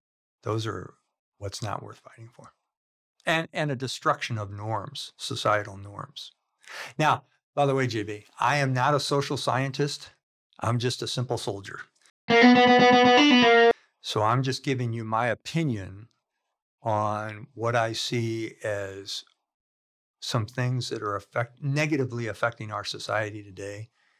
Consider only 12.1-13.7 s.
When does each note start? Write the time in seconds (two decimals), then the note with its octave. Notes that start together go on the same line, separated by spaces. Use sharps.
12.30 A#3
12.42 B3
12.55 B3
12.67 B3
12.80 B3
12.93 B3
13.05 B3
13.17 D4
13.31 B3
13.42 A#3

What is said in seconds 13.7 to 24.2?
So I'm just giving you my opinion on what I see as some things that are affect, negatively affecting our society today